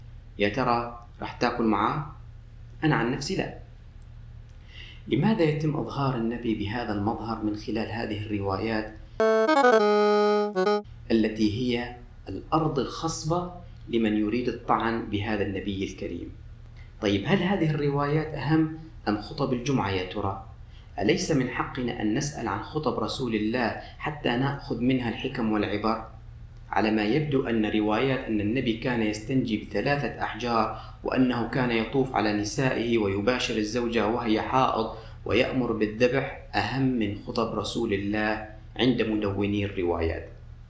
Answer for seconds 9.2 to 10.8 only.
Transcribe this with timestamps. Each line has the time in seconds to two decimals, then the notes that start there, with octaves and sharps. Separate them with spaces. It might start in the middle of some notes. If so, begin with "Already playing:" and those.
Already playing: A3
9.48 D#4
9.56 C#4
9.63 B3
9.72 A3
9.79 G#3
10.56 F#3
10.66 G#3